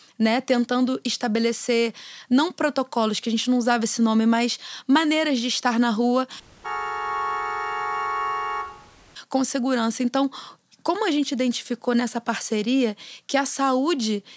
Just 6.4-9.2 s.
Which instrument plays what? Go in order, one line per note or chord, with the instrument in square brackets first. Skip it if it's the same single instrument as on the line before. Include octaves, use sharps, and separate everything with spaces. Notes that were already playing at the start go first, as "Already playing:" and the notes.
[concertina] F#4 G#4 A4 A#5 C#6 F6